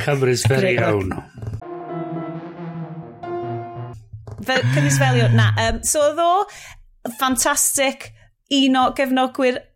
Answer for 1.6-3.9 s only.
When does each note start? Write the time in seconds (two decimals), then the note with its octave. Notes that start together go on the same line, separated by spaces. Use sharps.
1.61 D#3 F4
1.72 E3
1.80 D#3 F4
1.89 E3 E4
2.01 D#3
2.10 E3
2.16 D#3 E4
2.35 E3
2.42 F3
2.57 F3
2.62 E3
2.75 E3
2.83 D#3
3.03 A#2
3.23 A2 F4
3.43 B2
3.49 A#2
3.76 B2